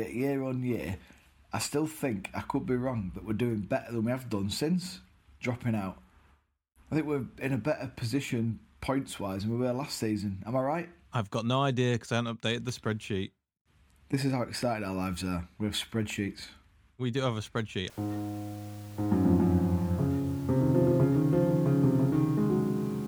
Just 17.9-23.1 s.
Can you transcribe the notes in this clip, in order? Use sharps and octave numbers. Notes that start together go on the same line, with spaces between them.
G#2
G#2
F#2
F2
F#2
C#3
C3
D#3
F3
F3
C#3
D#3
F3
D#3
C#3
C3
C#3
D#3
G#3
F#3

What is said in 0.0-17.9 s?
it year on year, I still think I could be wrong, but we're doing better than we have done since dropping out. I think we're in a better position points wise than we were last season. Am I right? I've got no idea because I haven't updated the spreadsheet. This is how excited our lives are. We have spreadsheets. We do have a spreadsheet.